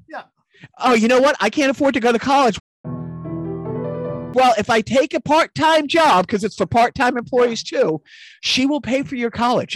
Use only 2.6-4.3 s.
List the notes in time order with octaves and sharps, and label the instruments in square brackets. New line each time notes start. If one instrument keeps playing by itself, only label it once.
[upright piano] E2 B2
E2 B2 E4
G4
E2 B2 A4
B4
D5
B4
E2 B2 D5